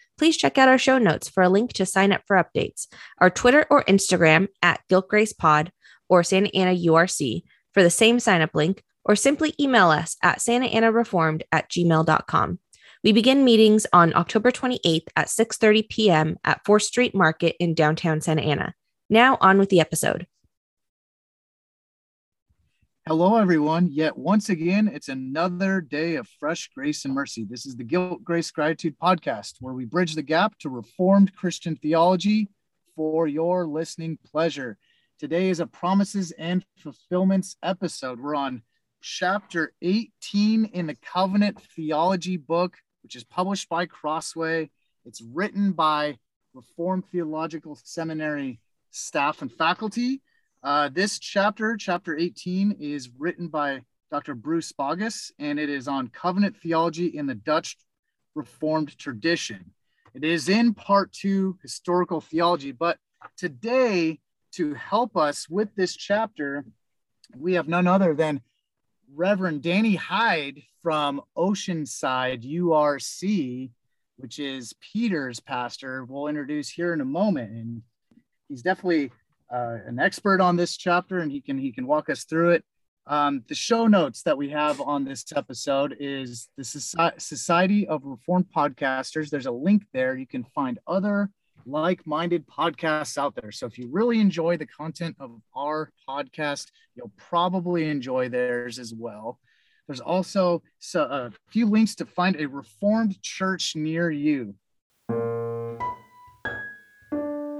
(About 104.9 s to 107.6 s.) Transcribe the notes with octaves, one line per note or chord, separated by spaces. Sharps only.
A#2
B5
G#6
D4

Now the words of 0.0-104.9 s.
please check out our show notes for a link to sign up for updates, our Twitter or Instagram at GuiltGracePod or Santa Ana URC for the same sign up link, or simply email us at santaanareformed at gmail.com. We begin meetings on October 28th at 6:30 p.m. at 4th Street Market in downtown Santa Ana. Now on with the episode. Hello, everyone. Yet once again, it's another day of fresh grace and mercy. This is the Guilt, Grace, Gratitude podcast, where we bridge the gap to Reformed Christian theology for your listening pleasure. Today is a promises and fulfillments episode. We're on chapter 18 in the Covenant Theology book, which is published by Crossway. It's written by Reformed Theological Seminary staff and faculty. Uh, this chapter, chapter 18, is written by Dr. Bruce Baugus, and it is on covenant theology in the Dutch Reformed tradition. It is in part two, historical theology, but today, to help us with this chapter, we have none other than Reverend Danny Hyde from Oceanside URC, which is Peter's pastor. We'll introduce here in a moment. And he's definitely uh, an expert on this chapter, and he can he can walk us through it. Um, the show notes that we have on this episode is the Society of Reformed Podcasters. There's a link there. You can find other like-minded podcasts out there. So if you really enjoy the content of our podcast, you'll probably enjoy theirs as well. There's also a few links to find a Reformed church near you